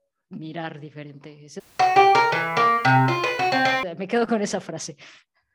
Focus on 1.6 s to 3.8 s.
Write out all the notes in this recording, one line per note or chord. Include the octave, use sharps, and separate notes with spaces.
F#4
G4
A#4
E3
A#3
C3
F4
B4
F#4
C4
C4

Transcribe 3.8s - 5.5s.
me quedo con esa frase.